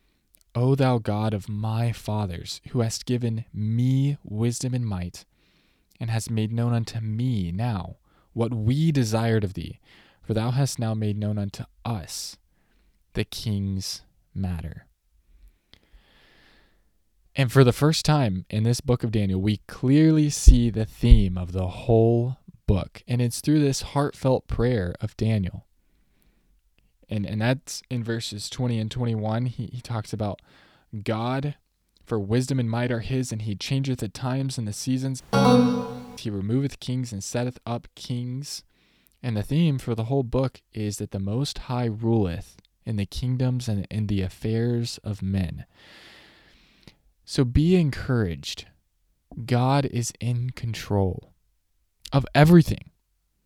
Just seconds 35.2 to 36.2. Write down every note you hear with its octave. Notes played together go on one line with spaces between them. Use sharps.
C2 C#4
B3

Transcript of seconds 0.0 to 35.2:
O thou God of my fathers, who hast given me wisdom and might, and hast made known unto me now what we desired of thee, for thou hast now made known unto us the king's matter. And for the first time in this book of Daniel, we clearly see the theme of the whole book. And it's through this heartfelt prayer of Daniel. And, and that's in verses 20 and 21. He, he talks about God, for wisdom and might are his, and he changeth the times and the seasons.